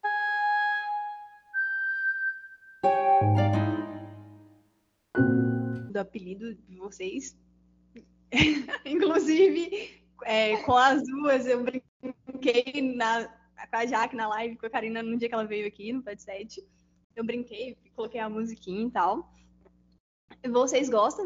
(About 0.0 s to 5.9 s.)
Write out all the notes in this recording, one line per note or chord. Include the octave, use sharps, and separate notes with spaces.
G#5
G6
G4 C#5 G5 G#5
G#2
D5 F5 A#5
G#3 D#4 E4
A#2 C4 F#4 F#6